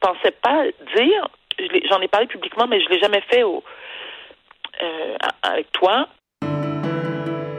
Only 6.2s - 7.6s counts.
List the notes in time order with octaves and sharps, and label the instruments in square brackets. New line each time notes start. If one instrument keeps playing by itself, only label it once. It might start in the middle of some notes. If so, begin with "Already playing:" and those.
[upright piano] D3 [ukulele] E4
[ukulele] E4
[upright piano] E3 [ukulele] E4
[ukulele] E4
E4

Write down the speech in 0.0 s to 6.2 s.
pensais pas dire. J'en ai parlé publiquement, mais je l'ai jamais fait au, euh, avec toi.